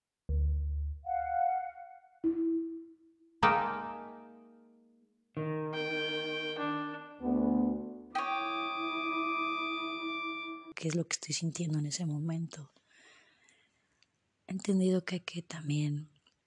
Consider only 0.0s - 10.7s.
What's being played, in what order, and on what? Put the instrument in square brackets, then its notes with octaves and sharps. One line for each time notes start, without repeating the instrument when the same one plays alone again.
[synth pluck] D2
[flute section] F5 F#5
[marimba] E4
[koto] G#3 A#3 D#4 E5 G5 A5
[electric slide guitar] D#3
[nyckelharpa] G5
D4
[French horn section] D2 B3
[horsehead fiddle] E4 [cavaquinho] C#5 G5 [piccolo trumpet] D6 [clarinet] D#6